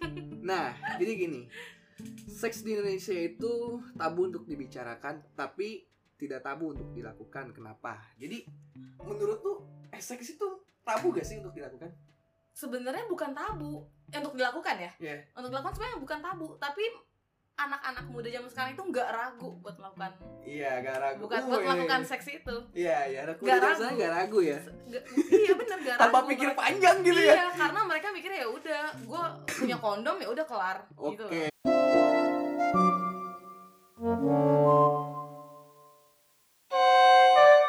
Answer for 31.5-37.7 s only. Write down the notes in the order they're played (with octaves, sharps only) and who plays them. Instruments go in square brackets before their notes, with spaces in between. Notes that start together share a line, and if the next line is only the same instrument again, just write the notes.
[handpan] C4 D4 F4 [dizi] E5
[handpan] D4 F4 A#4
[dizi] F5
[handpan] F#3 [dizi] D6
[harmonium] F#2 A#3
[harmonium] D3 [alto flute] C#4
[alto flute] C6
[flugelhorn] C5 [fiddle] F#5
[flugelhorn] D5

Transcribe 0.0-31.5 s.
Nah, jadi gini. Seks di Indonesia itu tabu untuk dibicarakan, tapi tidak tabu untuk dilakukan. Kenapa? Jadi, menurut tuh, eh, seks itu tabu gak sih untuk dilakukan? Sebenarnya bukan tabu untuk dilakukan ya. Iya. Untuk dilakukan sebenarnya bukan tabu, tapi anak-anak muda zaman sekarang itu nggak ragu buat melakukan Iya, gak ragu. bukan buat iya, melakukan iya. seks itu. Iya, iya. Anak Gak muda ragu. zaman gak ragu ya. Nggak- iya bener gak ragu. Tanpa pikir mereka. panjang gitu ya. Iya, karena mereka mikirnya ya udah, gue punya kondom ya udah kelar Oke, gitu loh.